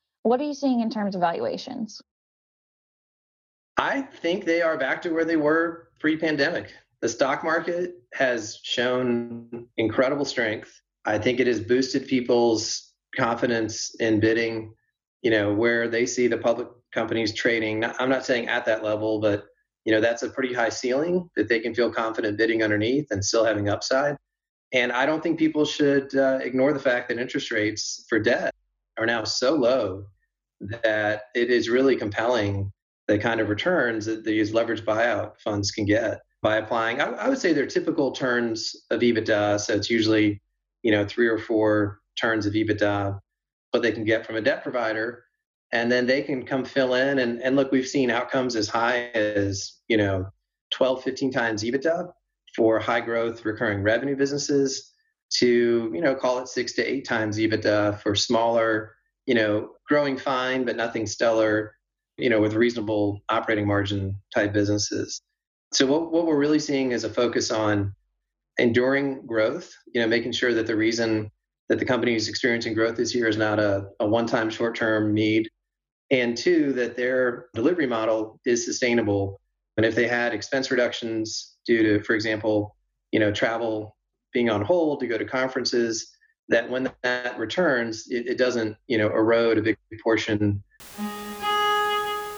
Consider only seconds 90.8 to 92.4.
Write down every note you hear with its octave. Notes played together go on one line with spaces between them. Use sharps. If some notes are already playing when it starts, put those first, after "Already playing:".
G#3
G#4